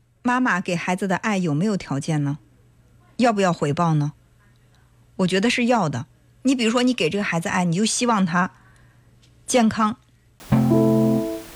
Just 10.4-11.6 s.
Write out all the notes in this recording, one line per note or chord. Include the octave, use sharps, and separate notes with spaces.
C3 A3 C4
E4 A4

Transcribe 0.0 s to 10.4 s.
妈妈给孩子的爱有没有条件呢？要不要回报呢？我觉得是要的。你比如说，你给这个孩子爱，你就希望他健康、